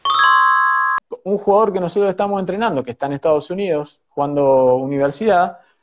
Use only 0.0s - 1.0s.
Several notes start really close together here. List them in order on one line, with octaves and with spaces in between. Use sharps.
C#6 D#6 E6 G#6 C6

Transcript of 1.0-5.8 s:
Un jugador que nosotros estamos entrenando, que está en Estados Unidos, jugando universidad,